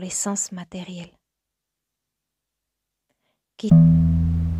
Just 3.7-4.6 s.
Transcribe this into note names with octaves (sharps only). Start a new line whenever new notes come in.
E2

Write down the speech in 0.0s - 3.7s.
les sens matériels. Qui